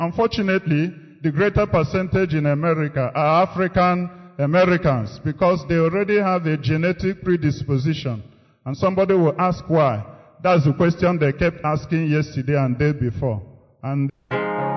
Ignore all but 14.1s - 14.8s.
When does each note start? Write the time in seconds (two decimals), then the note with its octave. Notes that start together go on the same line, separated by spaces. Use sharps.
14.31 C3 F3 G#3 D#4
14.58 C#3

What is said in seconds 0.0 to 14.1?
unfortunately, the greater percentage in America are African Americans because they already have a genetic predisposition. And somebody will ask why. That's the question they kept asking yesterday and day before. And